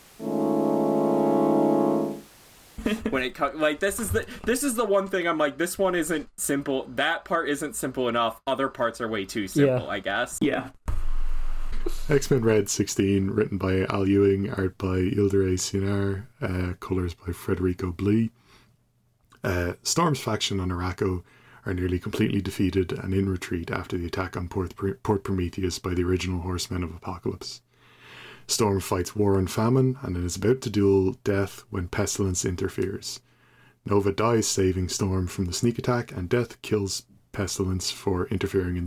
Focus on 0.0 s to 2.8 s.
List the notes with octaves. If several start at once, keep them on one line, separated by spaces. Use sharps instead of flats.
D#3 G#3 A3 C#4 D#4 F4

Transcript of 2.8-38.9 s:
when it comes like this is the this is the one thing I'm like this one isn't simple. That part isn't simple enough. Other parts are way too simple, Yeah. I guess. Yeah. X Men Red 16, written by Al Ewing, art by Yildiray Cinar, uh, colours by Federico Blee. Uh, Storm's faction on Arakko are nearly completely defeated and in retreat after the attack on Port, Port Prometheus by the original Horsemen of Apocalypse. Storm fights war and famine and is about to duel death when Pestilence interferes. Nova dies saving Storm from the sneak attack, and Death kills Pestilence for interfering in